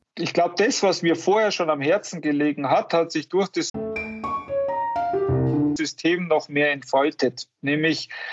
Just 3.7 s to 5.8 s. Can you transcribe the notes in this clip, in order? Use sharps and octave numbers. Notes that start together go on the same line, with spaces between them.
A3
D7
C#6
C#5
A#5
F5
G4
C2
D3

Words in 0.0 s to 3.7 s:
ich glaube, das, was mir vorher schon am Herzen gelegen hat, hat sich durch das